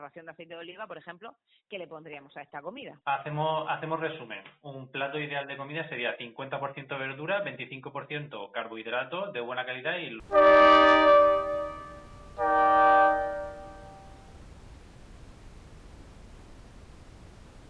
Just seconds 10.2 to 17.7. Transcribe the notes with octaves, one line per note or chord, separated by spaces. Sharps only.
D#4 G4 D5
D#4 A#4 D5 G5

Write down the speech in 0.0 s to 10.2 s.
ración de aceite de oliva, por ejemplo, que le pondríamos a esta comida. Hacemos, hacemos resumen. Un plato ideal de comida sería 50% verdura, 25% carbohidratos de buena calidad y el